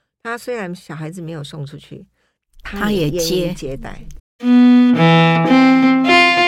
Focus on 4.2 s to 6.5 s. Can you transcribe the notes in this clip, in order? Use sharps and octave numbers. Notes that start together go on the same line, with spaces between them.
B3
E3
C4
F4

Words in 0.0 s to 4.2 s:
他虽然小孩子没有送出去，他也接。接待，